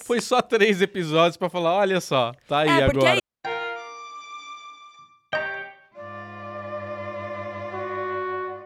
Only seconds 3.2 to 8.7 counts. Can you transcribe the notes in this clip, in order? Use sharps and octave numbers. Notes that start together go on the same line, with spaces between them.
F4 A#4 G5
D6
G4 C#5 D#5 G5 A#5
G#2 F4 D5
F#4